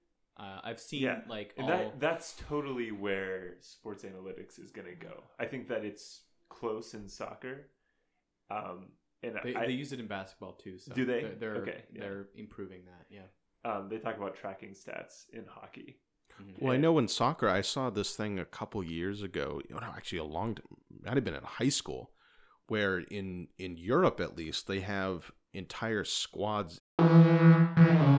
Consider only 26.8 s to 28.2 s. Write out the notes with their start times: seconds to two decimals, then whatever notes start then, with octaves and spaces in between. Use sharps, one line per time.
26.99 E3
27.77 E3
27.89 D#3
28.01 C#3